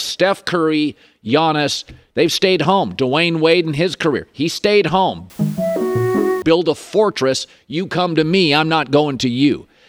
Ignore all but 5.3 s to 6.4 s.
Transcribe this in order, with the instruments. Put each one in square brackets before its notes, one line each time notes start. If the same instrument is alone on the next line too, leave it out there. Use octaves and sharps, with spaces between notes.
[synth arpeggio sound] D#3 G#3
[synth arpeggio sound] F#3 [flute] E5
[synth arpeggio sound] A#3 D#4 [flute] F#4
[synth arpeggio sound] A#2
G#3 C#4 E4 G#4